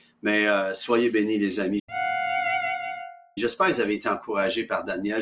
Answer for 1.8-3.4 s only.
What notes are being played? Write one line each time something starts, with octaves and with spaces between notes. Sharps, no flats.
F5 F#5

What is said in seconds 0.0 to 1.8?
Mais euh, soyez bénis, les amis.